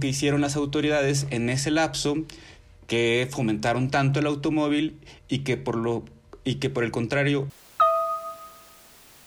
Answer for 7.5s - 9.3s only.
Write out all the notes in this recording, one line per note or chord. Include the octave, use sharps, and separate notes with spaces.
E5 D#6